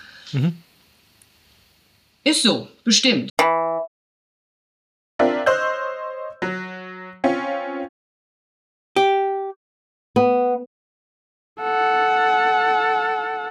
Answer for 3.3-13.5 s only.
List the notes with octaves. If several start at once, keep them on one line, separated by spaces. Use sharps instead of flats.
E3
C4 D4 F4 A#4 D5 E5
C5 C#5 D#5 E6 F#6 G6
F#3
C4 C#4 F4
G4
B3
A4 F#5